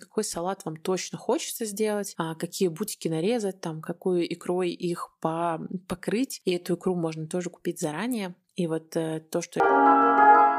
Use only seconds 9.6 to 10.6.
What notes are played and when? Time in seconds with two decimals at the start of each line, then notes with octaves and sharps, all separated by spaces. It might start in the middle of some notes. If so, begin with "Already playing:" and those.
Already playing: A#3 D#4 E4 G4
9.69 C#4
9.86 E4
10.02 A#3
10.18 A#3 G#4
10.34 E4